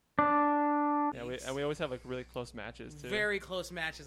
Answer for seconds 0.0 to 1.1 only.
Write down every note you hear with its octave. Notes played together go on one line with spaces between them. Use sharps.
D4